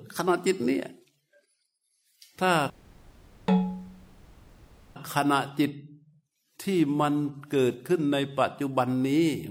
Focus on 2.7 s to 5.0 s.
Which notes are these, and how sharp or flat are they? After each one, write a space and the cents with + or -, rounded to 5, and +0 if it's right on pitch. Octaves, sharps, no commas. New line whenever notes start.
F#3 -5 A4 +5 G#5 +25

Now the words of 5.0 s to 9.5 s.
ขณะจิตที่มันเกิดขึ้นในปัจจุบันนี้